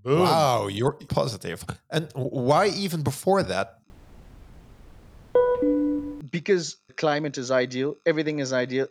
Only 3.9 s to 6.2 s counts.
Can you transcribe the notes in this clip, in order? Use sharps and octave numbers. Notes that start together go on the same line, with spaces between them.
B4
D4